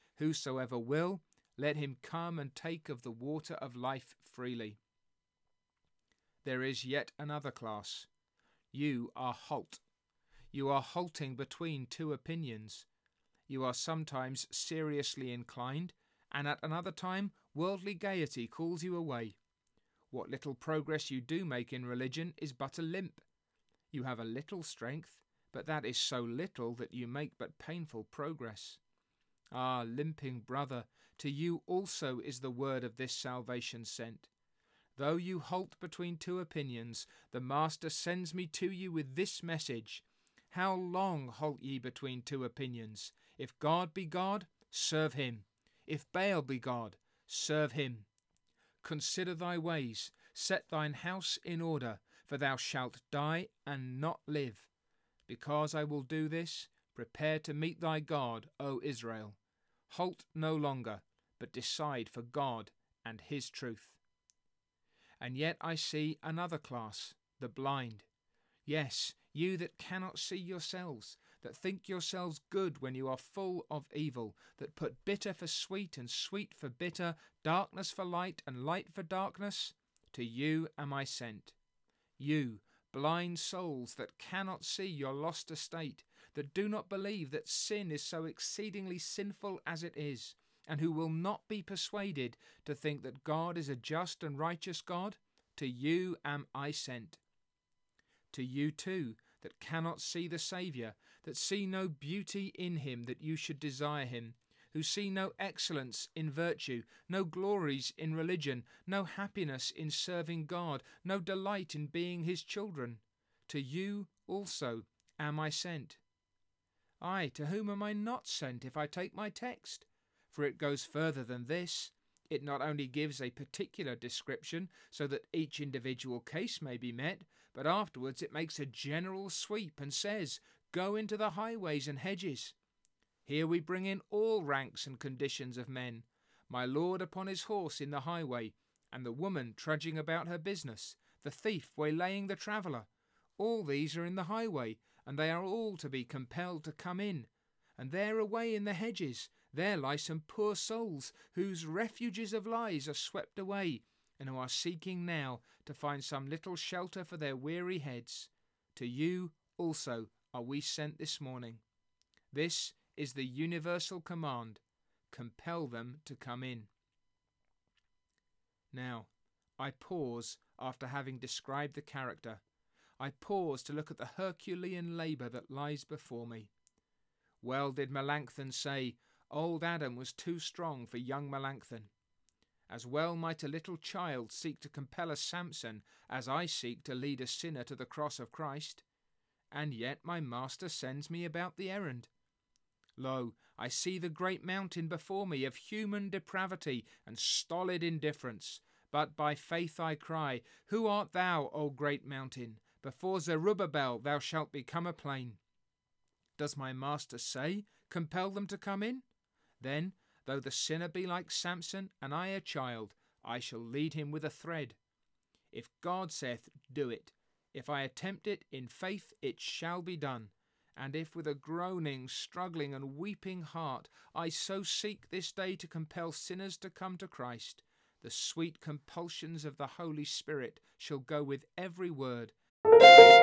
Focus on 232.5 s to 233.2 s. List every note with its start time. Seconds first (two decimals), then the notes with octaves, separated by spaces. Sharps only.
232.65 A4
232.72 A#4
232.81 C5 F5
232.98 A#4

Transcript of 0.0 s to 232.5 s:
Whosoever will, let him come and take of the water of life freely. There is yet another class. You are halt. You are halting between two opinions. You are sometimes seriously inclined, and at another time worldly gaiety calls you away. What little progress you do make in religion is but a limp, you have a little strength, but that is so little that you make but painful progress. Ah, limping brother, to you also is the word of this salvation sent. Though you halt between two opinions, the Master sends me to you with this message. How long halt ye between two opinions? If God be God, serve him. If Baal be God, serve him. Consider thy ways, set thine house in order, for thou shalt die and not live. Because I will do this, prepare to meet thy God, O Israel. Halt no longer, but decide for God and his truth. And yet I see another class, the blind. Yes, you that cannot see yourselves, that think yourselves good when you are full of evil, that put bitter for sweet and sweet for bitter, darkness for light and light for darkness, to you am I sent. You, blind souls that cannot see your lost estate, that do not believe that sin is so exceedingly sinful as it is, and who will not be persuaded to think that God is a just and righteous God, to you am I sent. To you too, that cannot see the Saviour, that see no beauty in him that you should desire him, who see no excellence in virtue, no glories in religion, no happiness in serving God, no delight in being his children. To you also am I sent. I, to whom am I not sent if I take my text? For it goes further than this. It not only gives a particular description so that each individual case may be met, but afterwards it makes a general sweep and says, Go into the highways and hedges. Here we bring in all ranks and conditions of men my lord upon his horse in the highway, and the woman trudging about her business, the thief waylaying the traveller. All these are in the highway, and they are all to be compelled to come in. And there away in the hedges, there lie some poor souls whose refuges of lies are swept away, and who are seeking now to find some little shelter for their weary heads. To you also are we sent this morning. This is the universal command compel them to come in. Now, I pause after having described the character. I pause to look at the Herculean labour that lies before me. Well did Melancthon say, Old Adam was too strong for young Melancthon. As well might a little child seek to compel a Samson as I seek to lead a sinner to the cross of Christ. And yet my master sends me about the errand. Lo, I see the great mountain before me of human depravity and stolid indifference. But by faith I cry, Who art thou, O great mountain? Before Zerubbabel thou shalt become a plain. Does my master say, Compel them to come in? Then, though the sinner be like Samson, and I a child, I shall lead him with a thread. If God saith, Do it, if I attempt it in faith, it shall be done. And if with a groaning, struggling, and weeping heart I so seek this day to compel sinners to come to Christ, the sweet compulsions of the Holy Spirit shall go with every word,